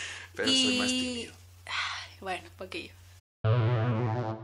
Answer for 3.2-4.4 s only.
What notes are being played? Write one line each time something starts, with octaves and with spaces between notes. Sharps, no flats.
A2
B2
A2
B2
A2
B2
A2
B2
A2
B2
A2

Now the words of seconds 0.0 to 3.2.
pero soy más tímido. Ay, bueno, poquillo.